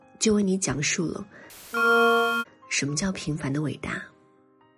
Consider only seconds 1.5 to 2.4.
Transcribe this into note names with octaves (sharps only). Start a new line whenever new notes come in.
A#3 C#6 F6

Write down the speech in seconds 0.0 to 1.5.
就为你讲述了